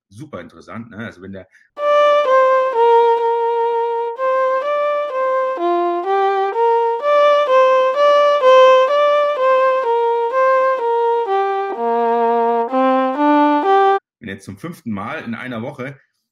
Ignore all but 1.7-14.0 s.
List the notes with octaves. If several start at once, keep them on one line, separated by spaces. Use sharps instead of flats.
D5
C5
A#4
A#4
C5
D5
C5
F4
G4
A#4
D5
C5
D5
C5
D5
C5
A#4
C5
A#4
G4
A#3
C4
D4
G4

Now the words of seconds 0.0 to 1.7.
Super interessant. Ne? Also wenn der,